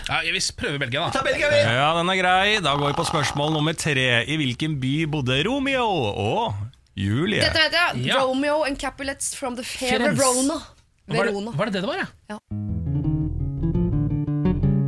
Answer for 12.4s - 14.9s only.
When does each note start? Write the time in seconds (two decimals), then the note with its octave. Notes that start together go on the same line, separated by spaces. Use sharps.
12.51 G#2
12.69 E2
12.86 C#3
12.95 D3
13.03 E1 D#3
13.21 E1
13.40 C#3
13.57 E1
13.63 E3
13.74 A1 F3
13.93 D3
14.10 D3
14.27 D3
14.45 F1 F#3
14.63 C#3 G3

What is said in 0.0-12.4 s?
Ja, jeg prøver prøve Belgia, da. Ta Belgia, vi! Ja, den er grei. Da går vi på spørsmål nummer tre. I hvilken by bodde Romeo og Julie? Dette vet jeg! Ja. Romeo and Capulets from the fair Firenze. Verona. Var det, Verona. var det det det var, ja?